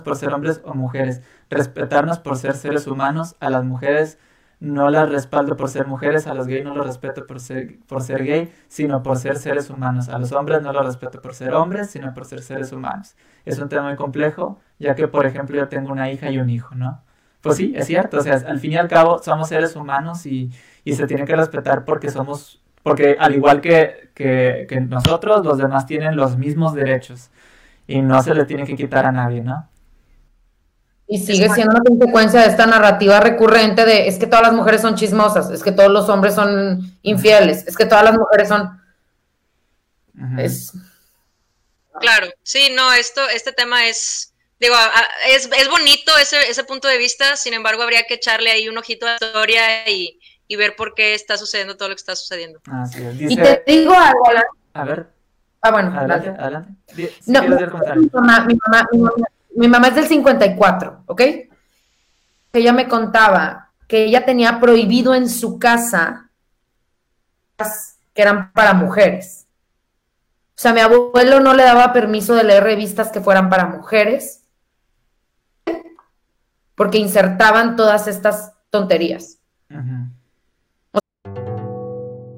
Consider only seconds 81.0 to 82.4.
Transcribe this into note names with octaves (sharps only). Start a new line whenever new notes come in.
G2
B2
A2
B2